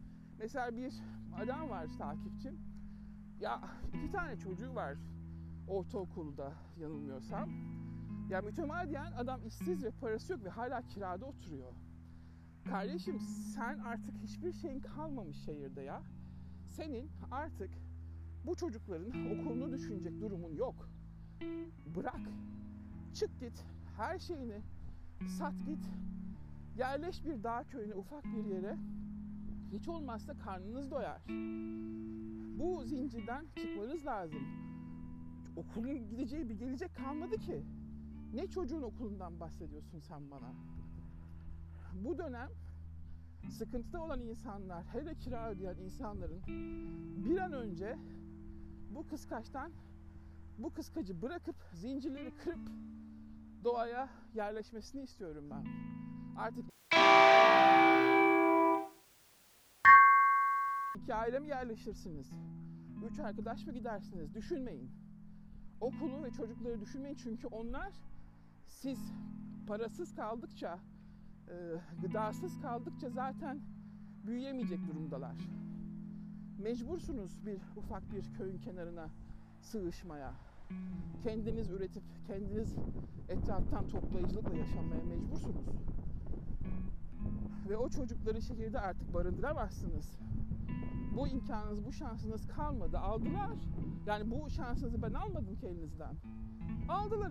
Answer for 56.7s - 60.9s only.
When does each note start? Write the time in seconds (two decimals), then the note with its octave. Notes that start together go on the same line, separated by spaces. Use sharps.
56.93 E4 G4
59.85 C#6 G6 A6 A#6 C7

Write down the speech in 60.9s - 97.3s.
iki aile mi yerleşirsiniz? Üç arkadaş mı gidersiniz? Düşünmeyin. Okulu ve çocukları düşünmeyin çünkü onlar siz parasız kaldıkça, gıdasız kaldıkça zaten büyüyemeyecek durumdalar. Mecbursunuz bir ufak bir köyün kenarına sığışmaya. Kendiniz üretip kendiniz etraftan toplayıcılıkla yaşamaya mecbursunuz. Ve o çocukları şehirde artık barındıramazsınız. Bu imkanınız, bu şansınız kalmadı. Aldılar. Yani bu şansınızı ben almadım ki elinizden. Aldılar